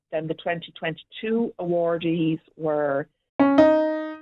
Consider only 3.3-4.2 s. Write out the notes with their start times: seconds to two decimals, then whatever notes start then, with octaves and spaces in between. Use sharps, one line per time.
3.39 C#4
3.58 D#4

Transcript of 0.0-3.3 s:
Then the 2022 awardees were